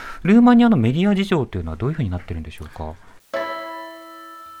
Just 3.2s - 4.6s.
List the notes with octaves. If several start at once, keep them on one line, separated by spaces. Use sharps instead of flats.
E4 C#5 B5 E6 A6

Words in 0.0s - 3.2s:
ルーマニアのメディア事情というのはどういうふうになってるんでしょうか？